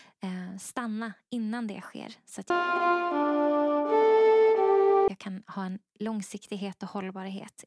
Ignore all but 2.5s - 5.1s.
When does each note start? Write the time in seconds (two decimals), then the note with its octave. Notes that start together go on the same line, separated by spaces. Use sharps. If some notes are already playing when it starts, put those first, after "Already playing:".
Already playing: F4
2.79 F4
3.15 D4
3.87 A4
4.58 G4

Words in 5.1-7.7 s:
jag kan ha en långsiktighet och hållbarhet